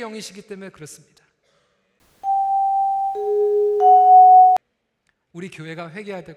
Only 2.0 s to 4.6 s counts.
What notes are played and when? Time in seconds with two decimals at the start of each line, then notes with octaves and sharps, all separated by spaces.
2.23 G5
3.15 G#4
3.80 F#5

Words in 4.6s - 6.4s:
우리 교회가 회개해야 될